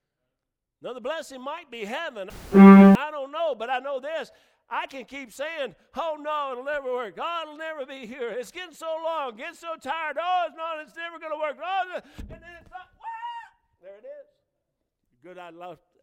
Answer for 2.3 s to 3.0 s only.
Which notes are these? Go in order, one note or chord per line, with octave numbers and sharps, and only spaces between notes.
G3